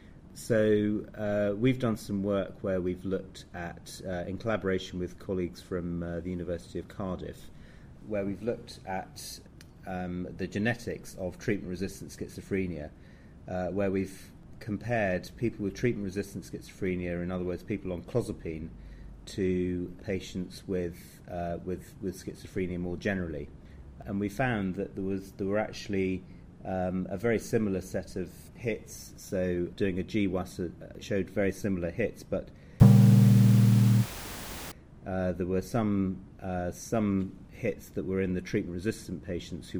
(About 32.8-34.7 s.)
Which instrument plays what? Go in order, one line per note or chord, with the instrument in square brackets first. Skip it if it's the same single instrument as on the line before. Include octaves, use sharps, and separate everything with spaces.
[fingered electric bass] A#2 C#3 G3